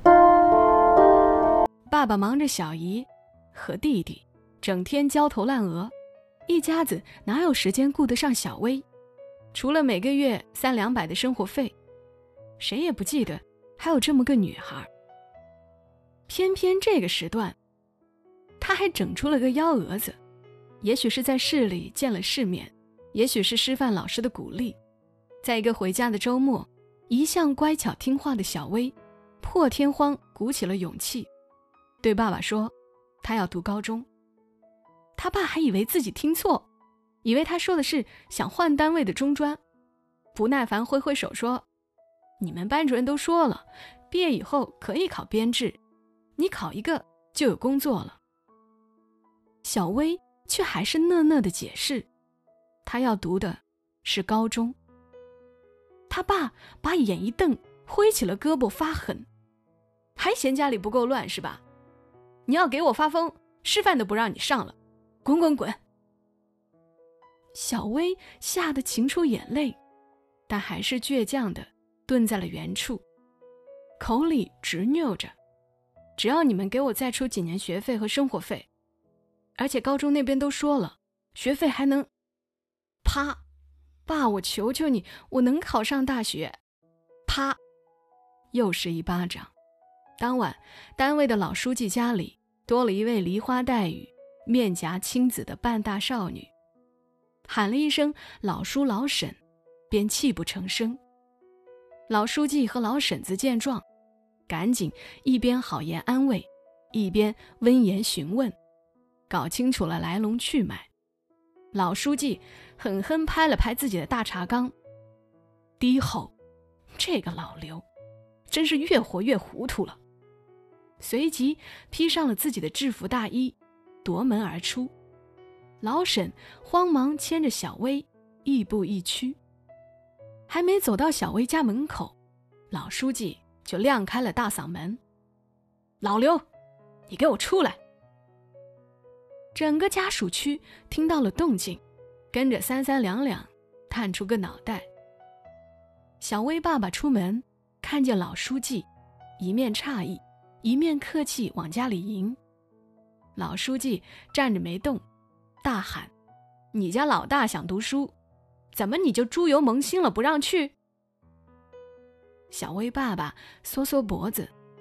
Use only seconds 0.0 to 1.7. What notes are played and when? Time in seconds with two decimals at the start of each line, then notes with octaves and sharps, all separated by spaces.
0.06 D#4 F4
0.52 A3
0.97 D#4 G4
1.43 A3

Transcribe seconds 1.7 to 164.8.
爸爸忙着小姨和弟弟。整天焦头烂额，一家子哪有时间顾得上小薇？除了每个月三两百的生活费，谁也不记得还有这么个女孩。偏偏这个时段，他还整出了个幺蛾子。也许是在市里见了世面，也许是师范老师的鼓励，在一个回家的周末，一向乖巧听话的小薇，破天荒鼓起了勇气，对爸爸说：“他要读高中。”他爸还以为自己听错，以为他说的是想换单位的中专，不耐烦挥挥手说：“你们班主任都说了，毕业以后可以考编制，你考一个就有工作了。”小薇却还是讷讷的解释，她要读的是高中。他爸把眼一瞪，挥起了胳膊发狠：“还嫌家里不够乱是吧？你要给我发疯，师范都不让你上了。”滚滚滚！小薇吓得噙出眼泪，但还是倔强的蹲在了原处，口里执拗着：“只要你们给我再出几年学费和生活费，而且高中那边都说了，学费还能……啪！爸，我求求你，我能考上大学！啪！又是一巴掌。当晚，单位的老书记家里多了一位梨花带雨。面颊青紫的半大少女，喊了一声“老叔老婶”，便泣不成声。老书记和老婶子见状，赶紧一边好言安慰，一边温言询问，搞清楚了来龙去脉。老书记狠狠拍了拍自己的大茶缸，低吼：“这个老刘，真是越活越糊涂了。”随即披上了自己的制服大衣。夺门而出，老沈慌忙牵着小薇，亦步亦趋。还没走到小薇家门口，老书记就亮开了大嗓门：“老刘，你给我出来！”整个家属区听到了动静，跟着三三两两探出个脑袋。小薇爸爸出门，看见老书记，一面诧异，一面客气往家里迎。老书记站着没动，大喊：“你家老大想读书，怎么你就猪油蒙心了不让去？”小薇爸爸缩缩脖子，